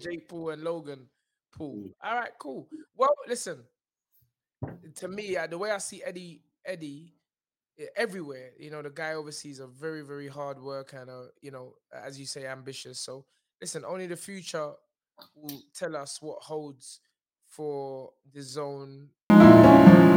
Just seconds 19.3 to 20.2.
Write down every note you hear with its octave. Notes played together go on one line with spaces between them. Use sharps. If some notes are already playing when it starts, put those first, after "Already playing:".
Already playing: F3 G#3 D#4
A#2 E4
C#4
F3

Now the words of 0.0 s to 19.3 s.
Jake Paul and Logan Paul. All right, cool. Well, listen. To me, uh, the way I see Eddie, Eddie, everywhere, you know, the guy is a very, very hard worker and, uh, you know, as you say, ambitious. So, listen, only the future will tell us what holds for DAZN